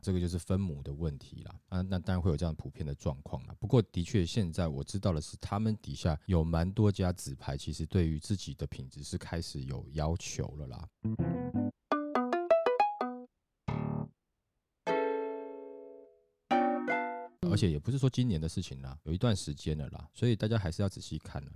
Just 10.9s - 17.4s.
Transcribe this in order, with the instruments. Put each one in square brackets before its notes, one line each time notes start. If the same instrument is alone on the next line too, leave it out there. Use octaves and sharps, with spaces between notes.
[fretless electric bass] A2
E2 C3 E3 F3
F1 B3
G#2 B3 D4
[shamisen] D4
B3
F4
E5
B4
G#5
B3
[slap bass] D1
[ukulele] C#4 D#4 A4 [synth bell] G#4 B4 E5
[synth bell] B3 D4 F4 [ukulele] C#4 D5 G5
[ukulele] B4 F5 A5